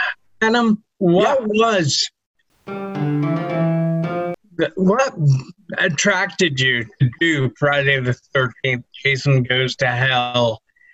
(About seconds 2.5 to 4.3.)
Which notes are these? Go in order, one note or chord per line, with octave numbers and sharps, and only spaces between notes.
G3
D3
E3
F3
E3
F3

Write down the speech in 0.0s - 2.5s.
Adam, what was the,